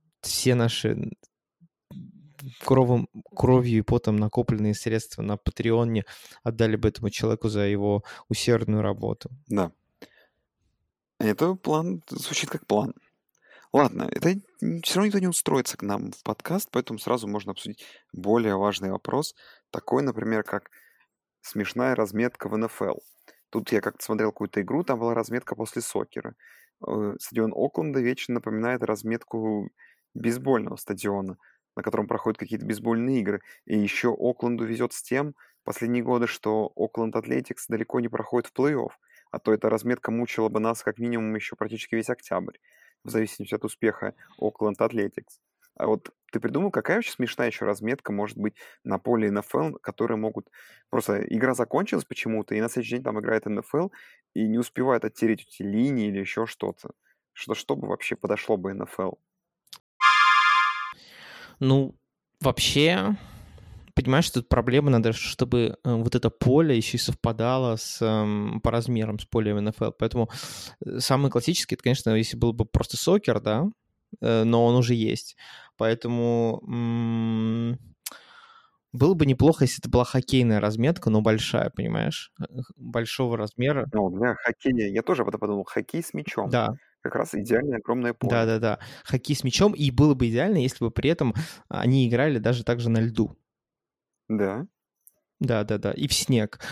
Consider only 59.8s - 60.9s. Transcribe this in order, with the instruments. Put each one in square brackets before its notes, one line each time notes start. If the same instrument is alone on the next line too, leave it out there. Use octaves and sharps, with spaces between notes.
[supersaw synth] C6 D6 D#6 F6 G#6 A6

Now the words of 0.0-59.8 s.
все наши кровом, кровью и потом накопленные средства на Патреоне отдали бы этому человеку за его усердную работу. Да. Это план звучит как план. Ладно, это все равно никто не устроится к нам в подкаст, поэтому сразу можно обсудить более важный вопрос, такой, например, как смешная разметка в НФЛ. Тут я как-то смотрел какую-то игру, там была разметка после сокера. Э, стадион Окленда вечно напоминает разметку бейсбольного стадиона, на котором проходят какие-то бейсбольные игры. И еще Окленду везет с тем последние годы, что Окленд Атлетикс далеко не проходит в плей-офф, а то эта разметка мучила бы нас как минимум еще практически весь октябрь в зависимости от успеха Окленд Атлетикс. А вот ты придумал, какая вообще смешная еще разметка может быть на поле НФЛ, которые могут... Просто игра закончилась почему-то, и на следующий день там играет НФЛ, и не успевает оттереть эти линии или еще что-то. Что, что бы вообще подошло бы НФЛ?